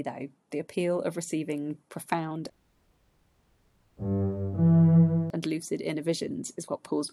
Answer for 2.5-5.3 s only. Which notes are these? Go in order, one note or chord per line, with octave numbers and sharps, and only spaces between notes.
G2
E3